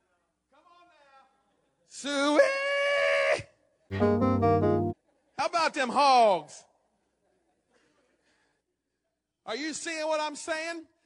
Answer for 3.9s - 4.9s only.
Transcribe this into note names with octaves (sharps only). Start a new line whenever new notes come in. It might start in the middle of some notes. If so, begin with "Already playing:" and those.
Already playing: G2
G#3 A#3
G2 C4
D#3 A#3
G#3 F4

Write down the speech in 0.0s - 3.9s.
Come on now.